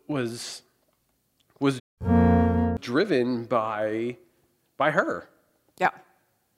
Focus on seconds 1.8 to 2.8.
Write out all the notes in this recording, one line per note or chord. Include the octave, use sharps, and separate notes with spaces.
F2 A#3